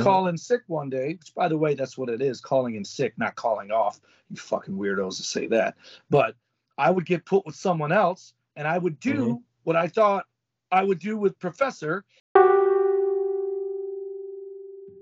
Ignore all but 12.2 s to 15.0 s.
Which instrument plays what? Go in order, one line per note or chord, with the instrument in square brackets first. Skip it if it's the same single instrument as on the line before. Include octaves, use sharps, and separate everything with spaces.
[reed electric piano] F#4 G4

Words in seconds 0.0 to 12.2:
call in sick one day, which by the way, that's what it is, calling in sick, not calling off. You fucking weirdos to say that. But I would get put with someone else and I would do Mhm. what I thought I would do with Professor,